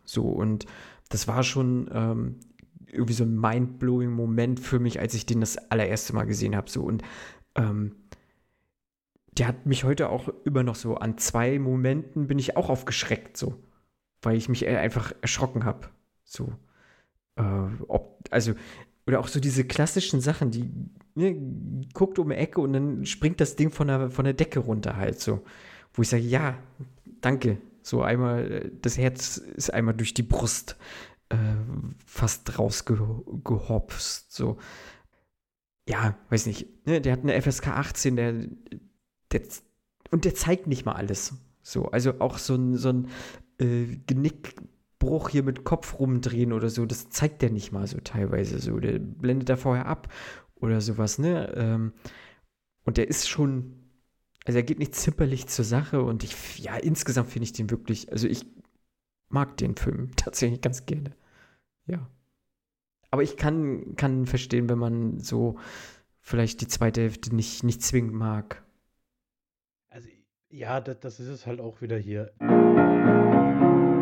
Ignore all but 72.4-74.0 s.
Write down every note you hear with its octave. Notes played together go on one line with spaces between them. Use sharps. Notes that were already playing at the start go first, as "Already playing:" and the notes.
Already playing: A#1
A#2 F3 G#3
A#1
A#2 F3 G#3
C#2
C#3 F3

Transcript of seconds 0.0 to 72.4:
So, und das war schon ähm, irgendwie so ein mind-blowing Moment für mich, als ich den das allererste Mal gesehen habe. So, und ähm, der hat mich heute auch immer noch so an zwei Momenten bin ich auch aufgeschreckt, so, weil ich mich einfach erschrocken habe. So, äh, ob, also, oder auch so diese klassischen Sachen, die ne, guckt um die Ecke und dann springt das Ding von der, von der Decke runter halt so. Wo ich sage, ja, danke, so einmal, äh, das Herz ist einmal durch die Brust äh, fast rausgehopst. So. Ja, weiß nicht. Ne, der hat eine FSK 18, der, der, und der zeigt nicht mal alles. So, also auch so ein, so ein äh, Genickbruch hier mit Kopf rumdrehen oder so, das zeigt der nicht mal so teilweise so. Der blendet da vorher ab oder sowas, ne? Ähm, und der ist schon also er geht nicht zimperlich zur Sache und ich, ja, insgesamt finde ich den wirklich, also ich mag den Film tatsächlich ganz gerne. Ja. Aber ich kann, kann verstehen, wenn man so vielleicht die zweite Hälfte nicht, nicht zwingend mag. Also, ja, das, das ist es halt auch wieder hier.